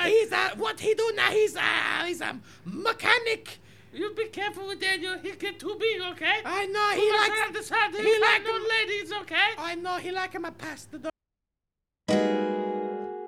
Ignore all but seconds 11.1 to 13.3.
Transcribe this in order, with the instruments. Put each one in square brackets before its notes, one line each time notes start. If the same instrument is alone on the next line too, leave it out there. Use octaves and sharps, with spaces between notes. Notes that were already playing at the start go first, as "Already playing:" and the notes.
[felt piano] G3 G#3 [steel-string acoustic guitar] A#3 F#4 G#4 [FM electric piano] D#4 D#5 [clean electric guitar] B4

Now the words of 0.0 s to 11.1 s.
He's uh, what he do now? He's uh, he's a mechanic. You be careful with Daniel. He'll get too big, okay? I know Too he much likes. around the side. he He'll like find no him- ladies, okay? I know he like my pasta though.